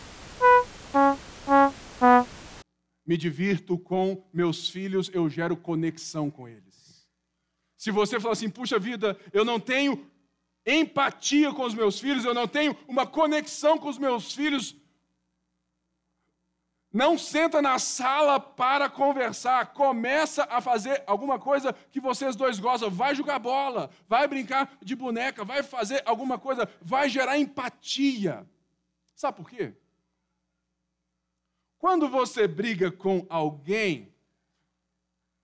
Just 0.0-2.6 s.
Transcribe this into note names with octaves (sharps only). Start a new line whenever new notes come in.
B4
C#4
C#4
B3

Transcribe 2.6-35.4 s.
me divirto com meus filhos, eu gero conexão com eles. Se você falar assim, puxa vida, eu não tenho empatia com os meus filhos, eu não tenho uma conexão com os meus filhos, não senta na sala para conversar, começa a fazer alguma coisa que vocês dois gostam, vai jogar bola, vai brincar de boneca, vai fazer alguma coisa, vai gerar empatia. Sabe por quê? Quando você briga com alguém,